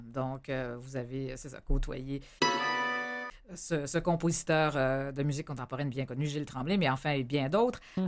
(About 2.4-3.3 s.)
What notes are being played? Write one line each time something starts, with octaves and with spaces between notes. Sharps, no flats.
A#3 A4 C#5 B5
B3 D5